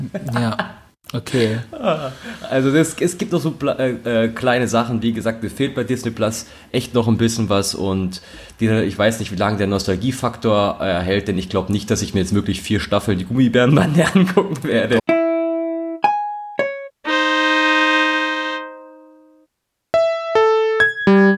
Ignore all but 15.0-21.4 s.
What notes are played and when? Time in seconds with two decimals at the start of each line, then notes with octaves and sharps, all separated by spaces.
15.09 E4
16.04 G#5
16.59 C#5
17.05 D#4 C5
19.94 E5
20.35 A4
20.80 G#6
21.07 G3